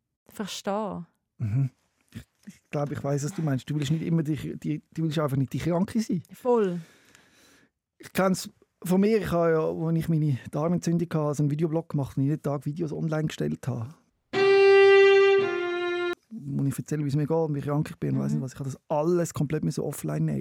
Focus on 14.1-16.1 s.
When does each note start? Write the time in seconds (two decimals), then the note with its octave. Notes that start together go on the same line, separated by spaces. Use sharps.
14.33 G4
15.42 F4